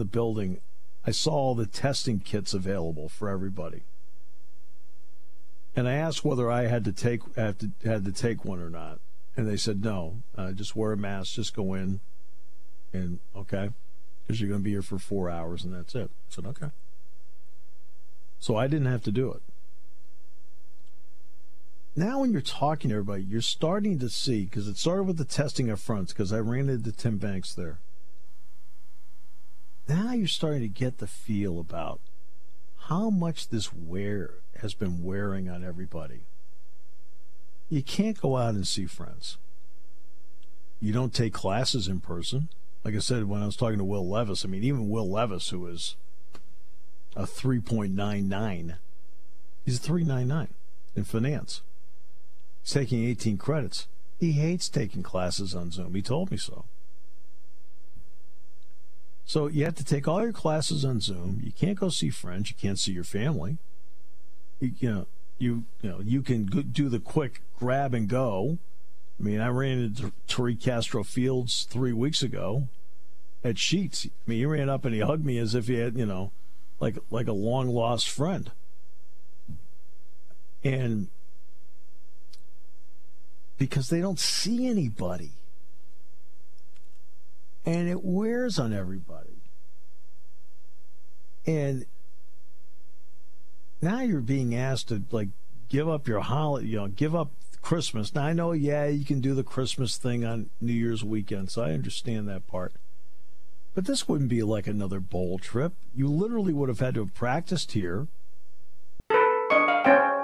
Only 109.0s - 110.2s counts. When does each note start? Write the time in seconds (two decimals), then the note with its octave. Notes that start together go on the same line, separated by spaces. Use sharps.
109.10 A4 B4
109.50 D4 D#5 C#6
109.68 F5
109.84 C#4 C5 G5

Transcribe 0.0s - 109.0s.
building, I saw all the testing kits available for everybody. And I asked whether I had to take had to, had to take one or not, and they said no. Uh, just wear a mask, just go in, and okay, because you're going to be here for four hours, and that's it. I said okay. So I didn't have to do it now when you're talking to everybody, you're starting to see because it started with the testing up front because I ran into Tim Banks there. Now you're starting to get the feel about how much this wear has been wearing on everybody. You can't go out and see friends. You don't take classes in person. Like I said when I was talking to Will Levis, I mean even Will Levis, who is a 3.99, he's a 399 in finance. He's taking 18 credits. He hates taking classes on Zoom. He told me so. So you have to take all your classes on Zoom. You can't go see friends. You can't see your family. You, you know, you you know, you can do the quick grab and go. I mean, I ran into Tariq Castro Fields three weeks ago at Sheetz. I mean, he ran up and he hugged me as if he had, you know, like like a long lost friend. And because they don't see anybody. And it wears on everybody. And now you're being asked to like give up your holiday, you know, give up Christmas. Now I know, yeah, you can do the Christmas thing on New Year's weekend, so I understand that part. But this wouldn't be like another bowl trip. You literally would have had to have practiced here